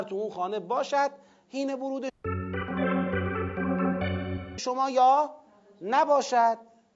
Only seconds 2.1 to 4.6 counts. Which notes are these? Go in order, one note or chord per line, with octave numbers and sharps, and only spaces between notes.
F#2 A4
G4 B4
F#3 C4
D5
A4 C5
F#2 G4 B4
G4
A4
F#3 C4 G4
A4
F#2 D5 F#5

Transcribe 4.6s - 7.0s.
شما یا نباشد.